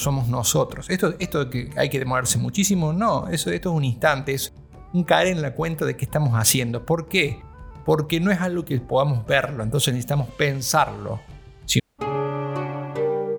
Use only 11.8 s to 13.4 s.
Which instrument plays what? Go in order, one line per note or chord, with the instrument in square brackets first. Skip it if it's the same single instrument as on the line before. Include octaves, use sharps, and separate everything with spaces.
[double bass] C#3 D4 [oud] G#4
[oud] F#4
[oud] G3 [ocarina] A#4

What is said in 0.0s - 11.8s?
Somos nosotros. Esto, esto que hay que demorarse muchísimo, no, eso, esto es un instante, es un caer en la cuenta de qué estamos haciendo. ¿Por qué? Porque no es algo que podamos verlo, entonces necesitamos pensarlo. Si